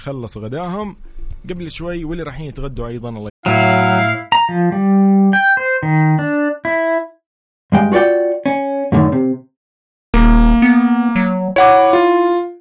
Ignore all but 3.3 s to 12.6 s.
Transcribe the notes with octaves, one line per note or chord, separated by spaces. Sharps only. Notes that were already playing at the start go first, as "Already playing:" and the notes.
A2 F#3 E4 F5
A#5
F3
G3
G5
C5
D#3
D4
E4
G2 G#3 G5
F4 F#4 C#5 D5 G5
C#4
F#2 A2 D3 D#3
C3
D#1 A#3
B3
F#3
E4 C#5 F#5 D6
F4